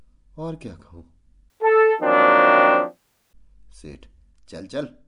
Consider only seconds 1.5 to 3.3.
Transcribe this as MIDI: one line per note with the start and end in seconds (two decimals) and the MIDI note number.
1.62 1.93 69
2.01 2.83 51
2.01 2.83 53
2.01 2.83 54
2.01 2.83 58
2.01 2.83 60
2.01 2.83 62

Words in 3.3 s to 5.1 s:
सेठ, चल चल।